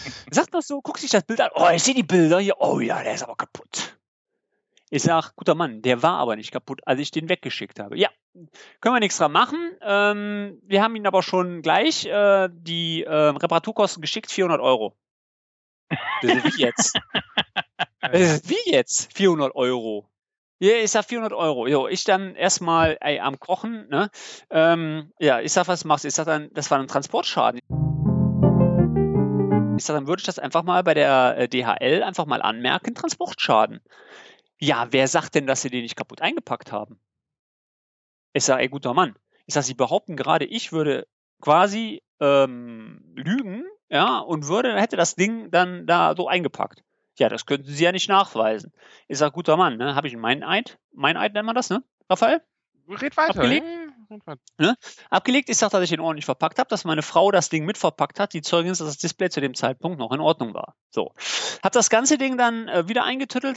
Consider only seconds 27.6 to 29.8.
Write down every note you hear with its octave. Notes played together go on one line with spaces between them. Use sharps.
D2 C3 D#3
F2 C3 F3 G#3
D2 C3 F3 G#3 D5
C5
D#2 D#3 A#3 F4
G4
C3 G3 D4 G#4
G4
A#2 G#3 D4 G#4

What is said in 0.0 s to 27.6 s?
sagt noch so, guckt sich das Bild an, oh, ich sehe die Bilder hier, oh ja, der ist aber kaputt. Ich sag, guter Mann, der war aber nicht kaputt, als ich den weggeschickt habe. Ja, können wir nichts dran machen. Ähm, wir haben Ihnen aber schon gleich äh, die äh, Reparaturkosten geschickt, 400 Euro. wie jetzt? wie jetzt? 400 Euro. Ja, ich sag 400 Euro. Jo, ich dann erstmal ey, am Kochen, ne? Ähm, ja, ich sag, was machst du? Ich sag dann, das war ein Transportschaden.